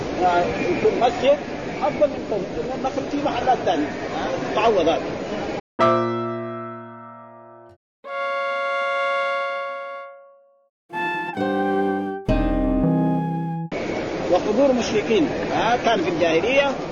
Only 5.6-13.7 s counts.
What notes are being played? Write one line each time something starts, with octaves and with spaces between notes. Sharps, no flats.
A#2 C5 E5 D6
C#5 F5
F4 A5
G2 G4 C5 F#5 G5
E1 C2 C4 D4 D#4 D#5
E3 G#5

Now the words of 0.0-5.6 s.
آه، يكون مسجد أفضل من كونه النخل في محلات ثانية. تعوض هذا